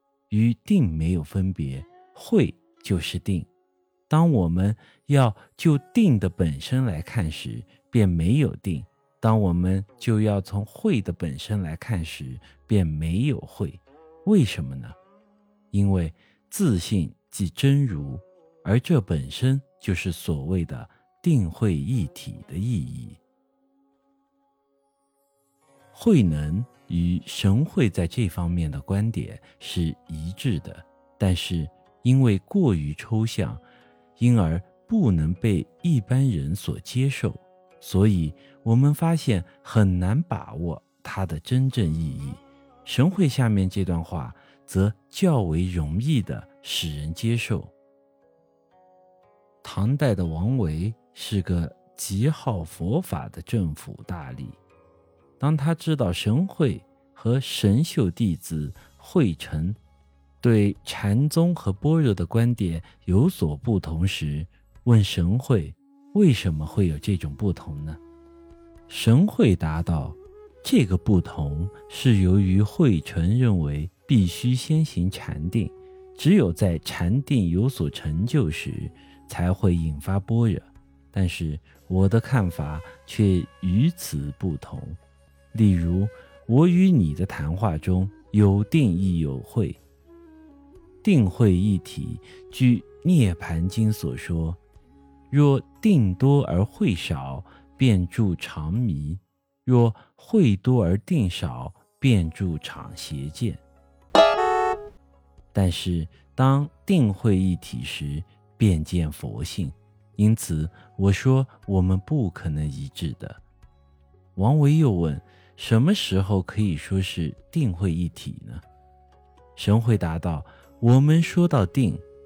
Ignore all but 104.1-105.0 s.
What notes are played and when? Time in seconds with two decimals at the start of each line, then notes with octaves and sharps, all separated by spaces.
104.15 G#4 D5 E5 F5 A5
104.37 F#4 A4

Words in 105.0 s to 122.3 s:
但是，当定慧一体时，便见佛性。因此，我说我们不可能一致的。王维又问：“什么时候可以说是定慧一体呢？”神回答道。我们说到定，